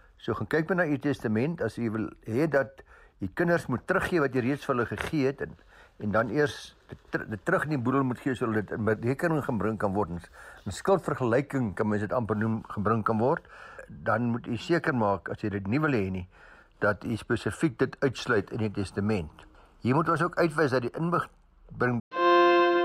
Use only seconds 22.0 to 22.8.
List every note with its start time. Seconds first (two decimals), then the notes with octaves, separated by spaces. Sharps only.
22.15 F4 C5